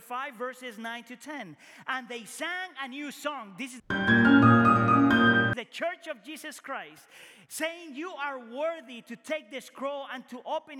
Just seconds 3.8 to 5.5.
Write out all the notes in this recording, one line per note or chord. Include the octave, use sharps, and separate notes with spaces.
G3 G6
A#2 G#6
C#4 F6
A#2 D#6
G3
D#6
A#2
D#6
C#4
A#2 G6
G3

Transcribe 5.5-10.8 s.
the church of Jesus Christ, saying, You are worthy to take the scroll and to open